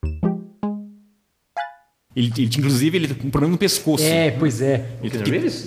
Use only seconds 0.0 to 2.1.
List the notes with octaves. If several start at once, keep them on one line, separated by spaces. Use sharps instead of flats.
D#2 E7
F3 G#3 G4
G#3
F5 G#5 B5 F#6 A6